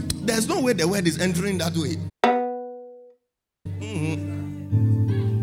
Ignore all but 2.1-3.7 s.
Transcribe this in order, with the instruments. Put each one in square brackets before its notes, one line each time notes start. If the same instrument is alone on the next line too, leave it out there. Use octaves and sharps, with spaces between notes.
[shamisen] B3